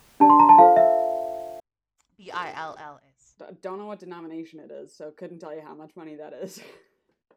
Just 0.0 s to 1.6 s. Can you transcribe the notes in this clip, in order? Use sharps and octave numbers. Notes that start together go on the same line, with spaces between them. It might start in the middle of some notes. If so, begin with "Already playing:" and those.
D4 G4 D5 A5
C6
A#5
A5
F4 A4 C5 F5
E5